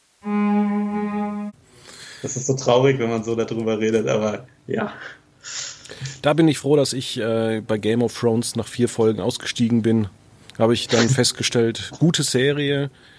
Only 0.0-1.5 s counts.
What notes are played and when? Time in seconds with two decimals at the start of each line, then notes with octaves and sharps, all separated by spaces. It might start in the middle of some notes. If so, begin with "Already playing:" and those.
0.24 G#3
0.92 G#3